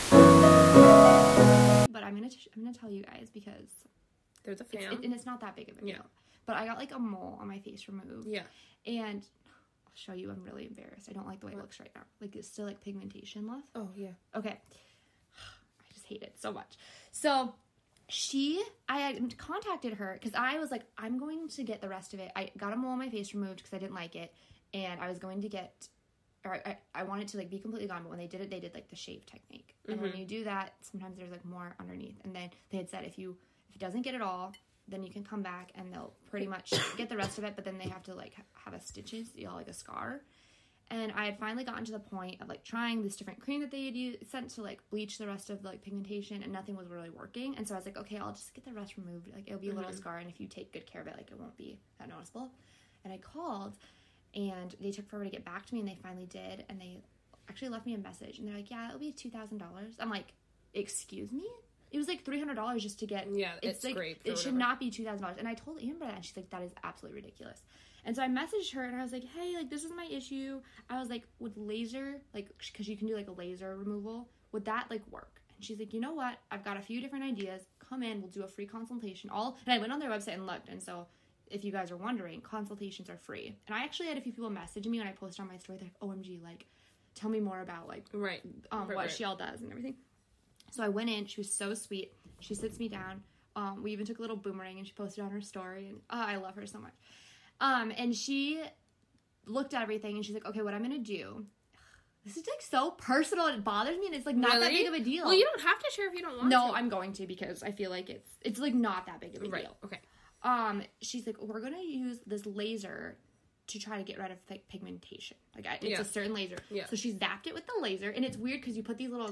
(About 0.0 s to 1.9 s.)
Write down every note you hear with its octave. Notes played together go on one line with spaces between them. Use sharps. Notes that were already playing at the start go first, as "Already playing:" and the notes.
F#2 E3 B3 C#5
D#5
C#3 G#3 B3 C#5
E5
D#5
F#5
B2 G#3 B3
D#5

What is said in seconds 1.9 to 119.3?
But I'm gonna t- I'm gonna tell you guys because there's a fan. it, and it's not that big of a deal. Yeah. But I got like a mole on my face removed. Yeah. And show you. I'm really embarrassed. I don't like the way it looks right now. Like it's still like pigmentation left. oh yeah. Okay. I just hate it so much. So she, I contacted her because I was like, I'm going to get the rest of it. I got a mole on my face removed because I didn't like it, and I was going to get, or I, I wanted to like be completely gone. But when they did it, they did like the shave technique, and when mm-hmm. you do that, sometimes there's like more underneath. And then they had said if you if it doesn't get it all, then you can come back and they'll pretty much get the rest of it. But then they have to like have a stitches, you know, like a scar. And I had finally gotten to the point of like trying this different cream that they had used, sent to like bleach the rest of the like pigmentation, and nothing was really working. And so I was like, okay, I'll just get the rest removed. Like it'll be a little mm-hmm. scar, and if you take good care of it, like it won't be that noticeable. And I called, and they took forever to get back to me, and they finally did. And they actually left me a message, and they're like, yeah, it'll be two thousand dollars. I'm like, excuse me. It was like three hundred dollars just to get. Yeah, it's like great it should whatever. not be two thousand dollars. And I told Amber that, and she's like, "That is absolutely ridiculous." And so I messaged her, and I was like, "Hey, like this is my issue." I was like, "Would laser, like, because you can do like a laser removal, would that like work?" And she's like, "You know what? I've got a few different ideas. Come in, we'll do a free consultation." All and I went on their website and looked, and so. If you guys are wondering, consultations are free. And I actually had a few people message me when I posted on my story. They're like, "OMG, like, tell me more about like Right. um, Right, what right. she all does and everything. So I went in. She was so sweet. She sits me down. Um, we even took a little boomerang and she posted on her story. And oh, I love her so much. Um, and she looked at everything and she's like, "Okay, what I'm gonna do." This is like so personal. It bothers me, and it's like not that big of a deal. Well, you don't have to share if you don't want no, to. I'm going to because I feel like it's it's like not that big of a right. deal. Okay. Um, she's like, we're gonna use this laser to try to get rid of like pigmentation. Like I, it's Yeah. a certain laser. Yeah. So she zapped it with the laser, and it's weird because you put these little